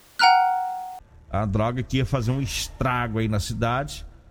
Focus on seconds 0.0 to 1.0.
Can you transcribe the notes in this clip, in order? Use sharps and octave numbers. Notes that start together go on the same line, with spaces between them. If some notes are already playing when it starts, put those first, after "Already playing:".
F#5 G5 A#5 F6 F#6